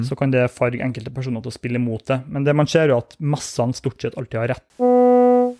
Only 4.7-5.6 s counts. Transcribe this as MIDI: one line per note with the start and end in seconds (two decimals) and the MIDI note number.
4.80 5.47 59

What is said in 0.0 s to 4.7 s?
så kan det farge enkelte personer til å spille imot det. Men det man ser jo at massene stort sett alltid har rett.